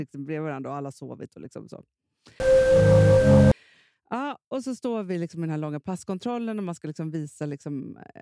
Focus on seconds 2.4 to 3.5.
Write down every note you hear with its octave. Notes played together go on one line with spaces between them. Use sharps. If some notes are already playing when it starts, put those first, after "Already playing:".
Already playing: C5
G#2 D#3 F#3
F#2 C#3 G#3